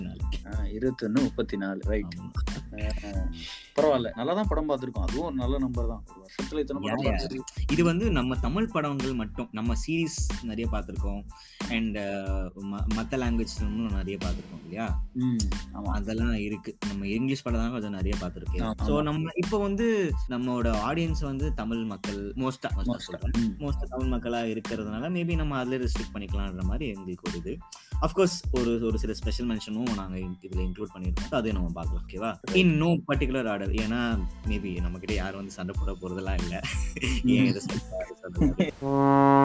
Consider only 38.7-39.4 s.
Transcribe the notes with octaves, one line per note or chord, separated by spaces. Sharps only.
C#3